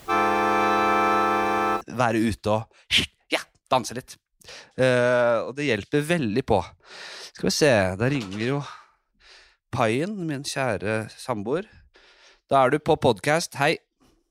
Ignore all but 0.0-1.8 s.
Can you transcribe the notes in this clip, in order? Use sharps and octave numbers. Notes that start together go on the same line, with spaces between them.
G#2 F4 A4 G5 D6 E6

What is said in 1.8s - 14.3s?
Være ute og ja, danse litt. Eh, og det hjelper veldig på. Skal vi se, da ringer jo Paien, min kjære samboer. Da er du på podkast. Hei.